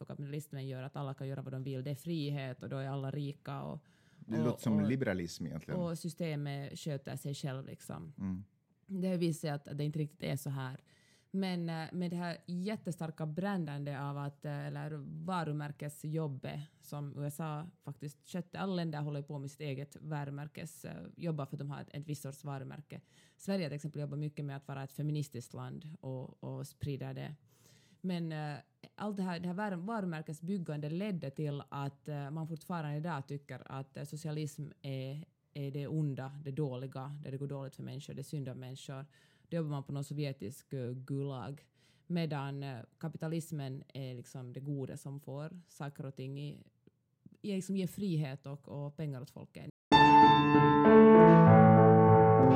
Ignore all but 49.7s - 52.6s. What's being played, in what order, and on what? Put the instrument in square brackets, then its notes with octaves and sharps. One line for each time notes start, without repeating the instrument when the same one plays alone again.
[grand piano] D3 A5
D3
D3
A3
E3
A2
A3
A2
C3